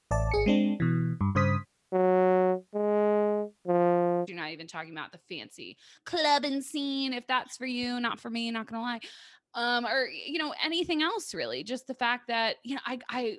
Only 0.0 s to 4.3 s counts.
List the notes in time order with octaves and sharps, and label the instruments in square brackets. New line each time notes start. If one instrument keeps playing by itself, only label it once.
[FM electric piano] A1 D5 A5
G#1 G#4 C#7
G#3 C4 D4
B2 E3
G2
G2 C#3 C5 D#6 B6
[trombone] F#3
G#3
F3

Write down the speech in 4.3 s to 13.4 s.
you're not even talking about the fancy clubbing scene if that's for you not for me not gonna lie um or you know anything else really just the fact that you know i i